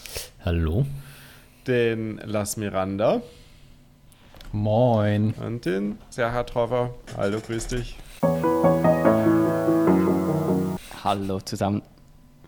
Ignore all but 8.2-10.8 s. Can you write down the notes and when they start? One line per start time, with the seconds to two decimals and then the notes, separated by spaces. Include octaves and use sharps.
8.23 E2 C#5
8.43 E3 B4
8.63 E2 C#5
8.84 E2 D#5
9.05 A2 C#5
9.26 E3
9.46 E3
9.67 E3
9.87 F#2
10.08 F#2
10.28 D#3
10.48 F#2